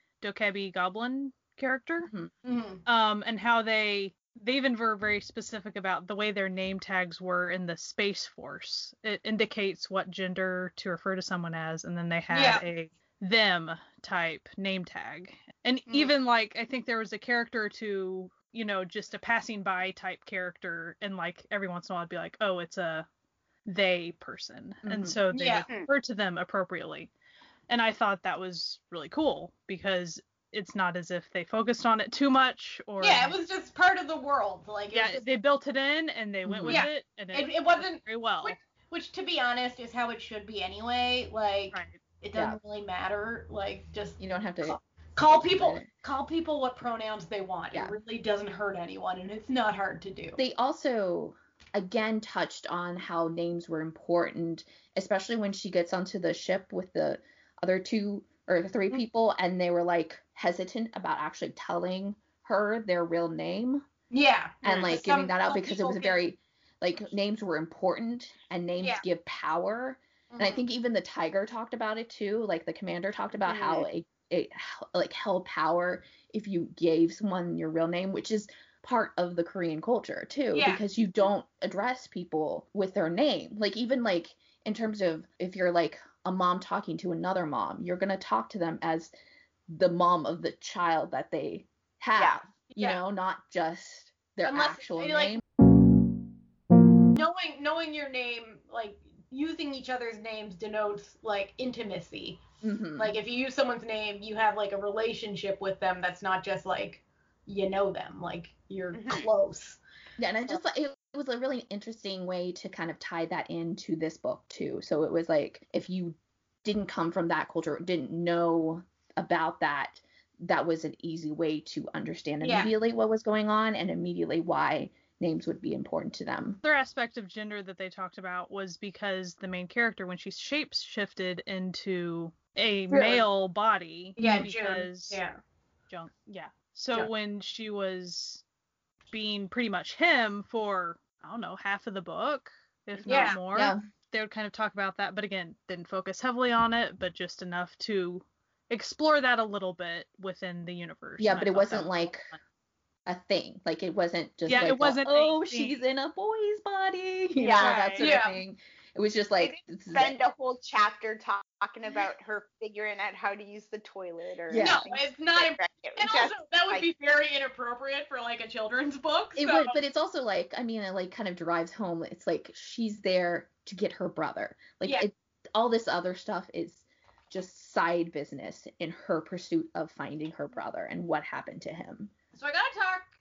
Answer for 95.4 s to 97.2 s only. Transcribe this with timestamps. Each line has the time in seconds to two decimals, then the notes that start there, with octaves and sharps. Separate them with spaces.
95.59 C#2 B2 F#3 A#3 C#4
96.70 A2 F3 A#3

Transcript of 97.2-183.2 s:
knowing knowing your name, like using each other's names denotes like intimacy. Mhm. Like if you use someone's name, you have like a relationship with them that's not just like you know them, like you're Mhm. close. Yeah, and I just thought it was a really interesting way to kind of tie that into this book too. So it was like if you didn't come from that culture, didn't know about that, that was an easy way to understand Yeah. immediately what was going on and immediately why names would be important to them. Other aspect of gender that they talked about was because the main character, when she shapes shifted into a Really? male body, Yeah, because June. Yeah. junk. Yeah. So Junk. when she was being pretty much him for I don't know half of the book, if Yeah, not more, yeah. they would kind of talk about that. But again, didn't focus heavily on it, but just enough to explore that a little bit within the universe. Yeah, and but it wasn't was like fun. A thing. Like it wasn't just Yeah, like it wasn't a oh she's in a boy's body, you Yeah. know, that sort Yeah. of thing. It was just like They this is Spend a whole chapter talking about her figuring out how to use the toilet or Yeah. No, it's not. like that. It And just also, that would like- be very inappropriate for like a children's book. It would, but it's also like I mean, it like kind of drives home. It's like she's there to get her brother. Like Yeah. it, all this other stuff is just side business in her pursuit of finding her brother and what happened to him. So I gotta talk